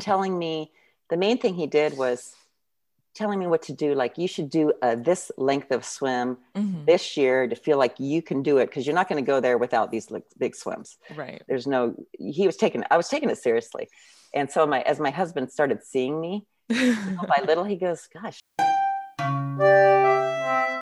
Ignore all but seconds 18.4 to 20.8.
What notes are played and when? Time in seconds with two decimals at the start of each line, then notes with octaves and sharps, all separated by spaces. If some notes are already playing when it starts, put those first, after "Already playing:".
18.59 G5
19.19 C#3
19.60 G4 D5
20.04 E5
20.40 C4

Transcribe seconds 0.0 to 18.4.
telling me the main thing he did was telling me what to do. Like you should do uh, this length of swim Mhm. this year to feel like you can do it because you're not going to go there without these like, big swims. Right. There's no. He was taking. I was taking it seriously, and so my as my husband started seeing me little by little, he goes, "Gosh,